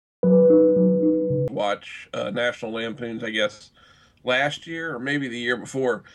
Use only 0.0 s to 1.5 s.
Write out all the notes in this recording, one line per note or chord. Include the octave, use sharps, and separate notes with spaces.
F#3 B4
D#4
F#3
D#4
C#3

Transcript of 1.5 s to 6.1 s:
watch uh, National Lampoons, I guess, last year or maybe the year before,